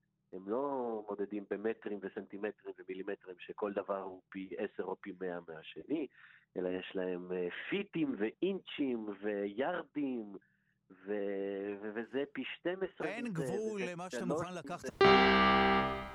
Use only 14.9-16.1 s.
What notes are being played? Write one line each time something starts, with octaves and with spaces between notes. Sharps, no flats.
C2 G4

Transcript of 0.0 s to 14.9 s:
הם לא מודדים במטרים וסנטימטרים ומילימטרים שכל דבר הוא פי עשר או פי מאה מהשני, אלא יש להם אה, פיטים ואינצ'ים ויארדים. ו... ו... וזה פי 12. אין גבול למה שאתה מוכן לקחת.